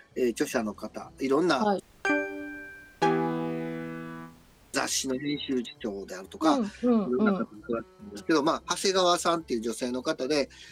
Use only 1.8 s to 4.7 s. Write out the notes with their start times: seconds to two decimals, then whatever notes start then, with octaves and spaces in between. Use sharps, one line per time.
2.05 D4 G4 G6 D7
3.02 E3 B3 G4 G#5